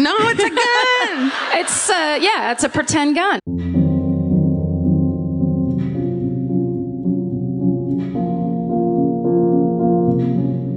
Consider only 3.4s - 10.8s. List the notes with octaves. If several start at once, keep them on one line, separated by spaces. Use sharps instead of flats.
F2
D#3 F#3 C4
F2
D#3 F#3 C4
F2
D#3 F#3 C4
F2
D#3 F#3 C4
C3
F#3 C#4 F4
C3
F#3 C#4 F4
C3
F#3 C#4 F4
C3
F#3 C#4 F4
C#3
F3 A#3 F4
C#3
F3 A#3 F4
C#3
F3 A#3 F4
C#3
F3 A#3 F4
C3
F#3 C#4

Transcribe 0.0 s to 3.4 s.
No, it's a gun. It's uh, yeah, it's a pretend gun.